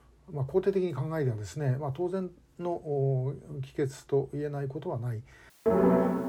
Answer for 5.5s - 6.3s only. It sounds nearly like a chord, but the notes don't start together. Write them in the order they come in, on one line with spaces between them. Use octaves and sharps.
A3 F#3 G3 B3 C3